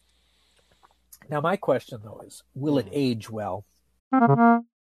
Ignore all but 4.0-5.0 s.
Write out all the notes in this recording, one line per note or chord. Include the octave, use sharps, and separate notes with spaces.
C4
A#3
C#3
A#3